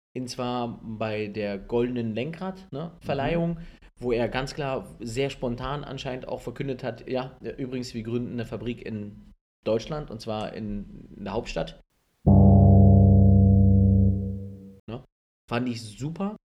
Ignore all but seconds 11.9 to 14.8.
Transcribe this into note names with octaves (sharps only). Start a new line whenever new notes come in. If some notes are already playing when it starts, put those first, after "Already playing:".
C#2 G2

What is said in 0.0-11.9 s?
und zwar bei der goldenen Lenkrad-Verleihung, ne, mhm. wo er ganz klar sehr spontan anscheinend auch verkündet hat, ja, übrigens, wir gründen eine Fabrik in Deutschland und zwar in, in der Hauptstadt.